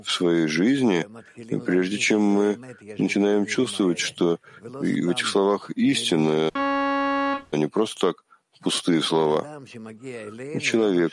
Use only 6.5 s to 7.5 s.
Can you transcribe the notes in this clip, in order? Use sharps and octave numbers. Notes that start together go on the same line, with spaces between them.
C#4